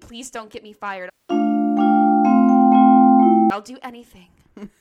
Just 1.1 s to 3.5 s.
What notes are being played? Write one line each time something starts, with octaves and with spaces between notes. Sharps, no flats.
A3 D4 F4 F5
A3 D4 F4 G5
A3 C4 F4 F5
G5
A3 C4 F4 G5
A3 E4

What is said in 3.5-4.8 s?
I'll do anything,